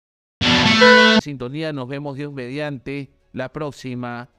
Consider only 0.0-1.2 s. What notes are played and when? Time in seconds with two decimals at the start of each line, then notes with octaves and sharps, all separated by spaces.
0.42 B2 D4
0.66 A3
0.82 B4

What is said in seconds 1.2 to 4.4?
sintonía. Nos vemos Dios mediante la próxima